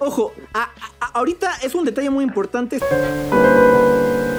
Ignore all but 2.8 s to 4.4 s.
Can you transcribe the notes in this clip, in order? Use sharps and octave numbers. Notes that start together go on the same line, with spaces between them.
C#5
D3 C5
G3 A#3 C#4 E4 B4
C5
B4
D3